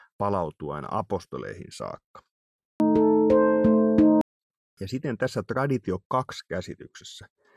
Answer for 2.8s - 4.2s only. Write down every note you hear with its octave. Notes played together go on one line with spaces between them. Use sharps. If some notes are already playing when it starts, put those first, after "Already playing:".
Already playing: A3 D#4
A4
C5
A3
D#4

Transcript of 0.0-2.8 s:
palautuu aina apostoleihin saakka.